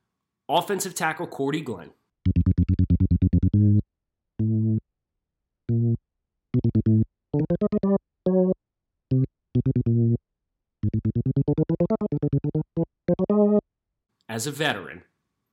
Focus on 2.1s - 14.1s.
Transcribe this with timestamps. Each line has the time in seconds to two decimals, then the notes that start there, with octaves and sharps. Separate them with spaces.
2.26 F#2
2.36 F2
2.46 F#2
2.58 F2
2.69 F#2
2.79 F#2
2.90 F2
3.00 F#2
3.11 F2
3.22 F#2
3.33 F2
3.43 F#2
3.54 G#2
4.39 A2
5.69 A#2
6.54 B2
6.64 A#2
6.75 A2
6.86 A2
7.34 D3
7.39 D#3
7.50 F3
7.61 G#3
7.72 G#3
7.83 G3
8.26 F#3
9.11 C3
9.55 B2
9.66 C3
9.76 B2
9.86 A#2
10.83 G#2
10.94 A2
11.05 A2
11.15 A#2
11.26 C3
11.36 C#3
11.48 D3
11.58 D#3
11.69 E3
11.80 F3
11.90 A3
12.01 G#3
12.12 D3
12.23 D3
12.33 C#3
12.44 D3
12.55 D#3
12.77 E3
13.08 F3
13.19 F#3
13.30 G#3